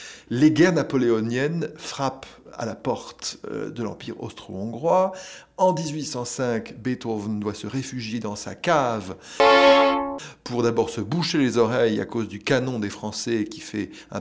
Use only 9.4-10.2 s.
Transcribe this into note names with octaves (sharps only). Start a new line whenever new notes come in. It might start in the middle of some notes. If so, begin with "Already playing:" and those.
Already playing: C#4 F4 A4
C#5